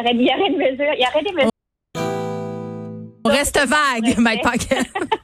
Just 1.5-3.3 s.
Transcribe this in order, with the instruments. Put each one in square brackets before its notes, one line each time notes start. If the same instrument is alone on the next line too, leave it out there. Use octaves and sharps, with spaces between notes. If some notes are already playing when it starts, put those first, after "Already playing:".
[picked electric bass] A2 E3 [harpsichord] B3 E4 G4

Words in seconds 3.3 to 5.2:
On reste vague. Mike Paquet.